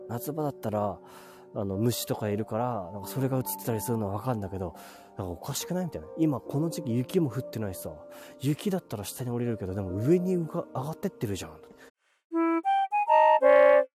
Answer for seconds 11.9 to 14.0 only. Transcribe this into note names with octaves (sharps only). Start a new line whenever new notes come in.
E4
G5
G#5
D#5 A5 A#5
C#4 C5 D5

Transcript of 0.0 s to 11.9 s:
夏場だったら、あの、虫とかいるから、なんかそれが映ってたりするのはわかるんだけど、なんかおかしくない？みたいな。今この時期雪も降ってないしさ、雪だったら下に降りれるけど、でも上に上がってってるじゃん。